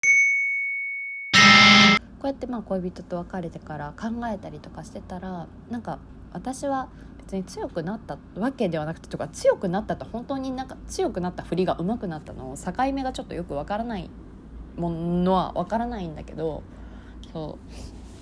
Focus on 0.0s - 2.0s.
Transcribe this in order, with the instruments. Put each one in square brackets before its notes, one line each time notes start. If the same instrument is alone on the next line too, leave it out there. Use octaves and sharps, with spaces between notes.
[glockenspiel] C#7
[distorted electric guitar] G3 G#3 [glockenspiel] E6 A#6 C7